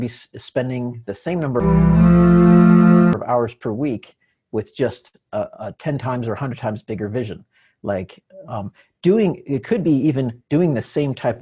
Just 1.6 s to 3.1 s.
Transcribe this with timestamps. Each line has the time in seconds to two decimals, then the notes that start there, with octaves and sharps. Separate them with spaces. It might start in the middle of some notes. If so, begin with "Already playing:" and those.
Already playing: C2 A#2 E3 G3
1.93 F3 A3